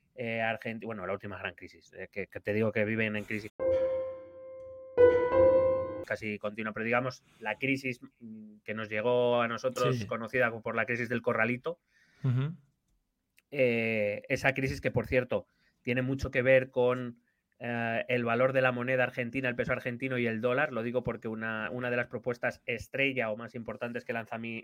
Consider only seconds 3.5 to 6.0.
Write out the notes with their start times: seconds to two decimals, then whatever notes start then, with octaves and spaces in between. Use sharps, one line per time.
3.60 C5
4.98 B4
5.32 C5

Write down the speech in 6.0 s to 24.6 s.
casi continua, pero digamos la crisis mm, que nos llegó a nosotros, conocida por la crisis del corralito. esa crisis que, por cierto, tiene mucho que ver con eh, el valor de la moneda argentina, el peso argentino y el dólar. Lo digo porque una, una de las propuestas estrella o más importantes que lanza mi,